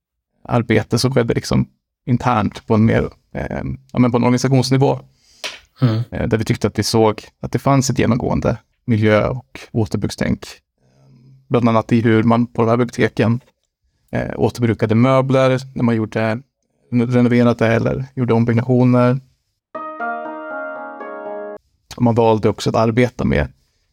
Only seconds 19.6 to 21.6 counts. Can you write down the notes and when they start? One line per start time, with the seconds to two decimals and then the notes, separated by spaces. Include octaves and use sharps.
19.75 D#4 D#5
19.99 A#3 F5
20.25 D#4
20.50 C#4
20.75 C#4
21.00 G#3 C#5
21.25 G#3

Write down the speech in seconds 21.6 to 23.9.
Och man valde också att arbeta med